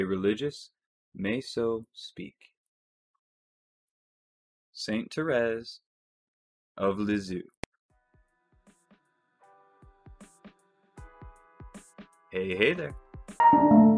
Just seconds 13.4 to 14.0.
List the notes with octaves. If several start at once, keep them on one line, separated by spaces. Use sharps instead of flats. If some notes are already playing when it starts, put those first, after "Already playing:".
Already playing: A#5
D4
A3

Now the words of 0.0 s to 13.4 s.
religious may so speak. Saint Therese of Lisieux. Hey, hey there.